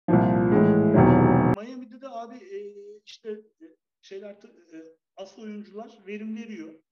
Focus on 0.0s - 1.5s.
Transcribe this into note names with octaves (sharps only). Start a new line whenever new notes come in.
C2 A#2 F3
A2 E3 G#3
E1 E2 C3 D#3 F#3